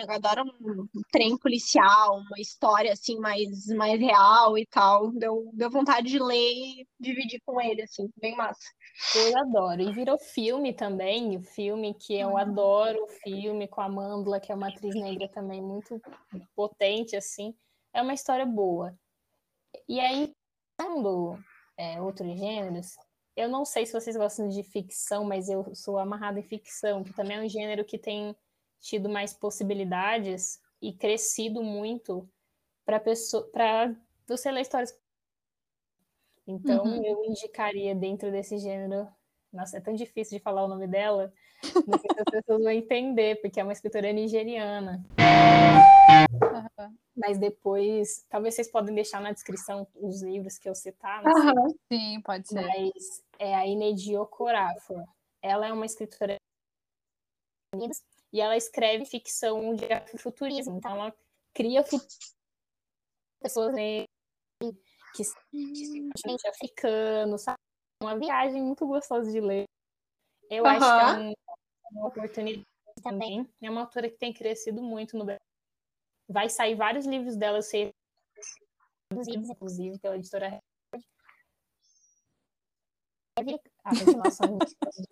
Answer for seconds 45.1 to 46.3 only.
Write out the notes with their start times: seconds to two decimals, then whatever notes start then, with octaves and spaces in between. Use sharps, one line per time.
45.20 D#3 F#3 F5
45.73 G5
46.09 D#3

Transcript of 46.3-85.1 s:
Uhum. Mas depois, talvez vocês podem deixar na descrição os livros que eu citar. Uhum. Sim, pode ser. Mas é a Inedi Okorafor. Ela é uma escritora e ela escreve ficção de futurismo. Então, ela cria pessoas que continente africano, sabe? Uma viagem muito gostosa de ler. Eu uhum. acho que é um, uma oportunidade também. É uma autora que tem crescido muito no Brasil. Vai sair vários livros dela, eu sei, inclusive, pela editora continuação